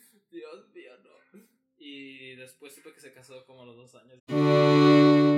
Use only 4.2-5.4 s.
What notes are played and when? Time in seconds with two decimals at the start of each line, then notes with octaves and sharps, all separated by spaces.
4.33 D3 D4 F#4